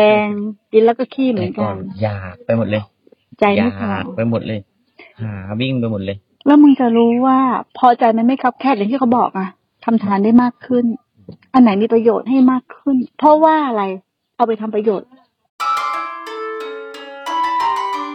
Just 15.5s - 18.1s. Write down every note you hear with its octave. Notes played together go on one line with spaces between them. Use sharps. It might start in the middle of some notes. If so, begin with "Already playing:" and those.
C#4 D6 E6
C6 D6
E4
A4
C#4
C#4
E4 B5 C#6
A5 B5
G4 A#5 C6
B5 C#6
D4 C6 D6